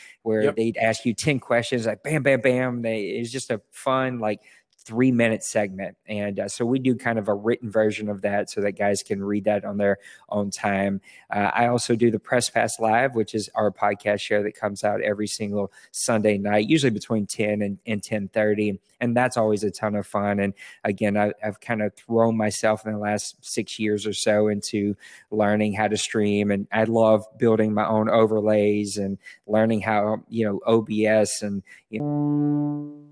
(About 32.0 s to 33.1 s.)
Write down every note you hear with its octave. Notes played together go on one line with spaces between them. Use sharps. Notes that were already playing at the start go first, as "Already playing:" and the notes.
Already playing: D3